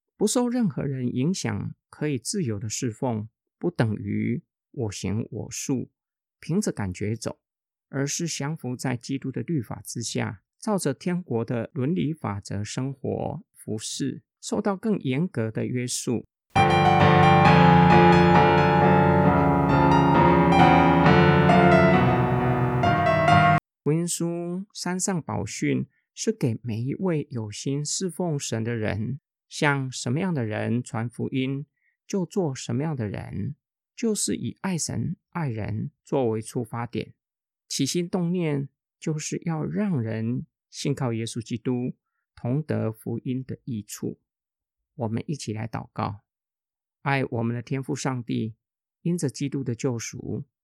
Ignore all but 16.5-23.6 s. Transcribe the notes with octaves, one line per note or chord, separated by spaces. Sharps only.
G2 D3 F3 G5
G5
F#5
G2 D3 F3 F#5
G5
F2 D3 F3 G#5
F2 D3 F3 G#5
G#5
F#2 D3 F3 A#5
G#5
F#2 D3 F3
D2 C#3 F3
D2 C#3 F3 A5
A#5
E2 C#3 F3
G5
E2 C#3 F3 F#5
F#2 D3 F3
F#2 D3 F3 F5
E5
C2 B2 F#5
C2 B2
G2 D#3 F5
E5
G2 D#3 F5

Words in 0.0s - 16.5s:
不受任何人影响，可以自由的侍奉，不等于我行我素，凭着感觉走。而是降服在基督的律法之下，照着天国的伦理法则生活服侍，受到更严格的约束。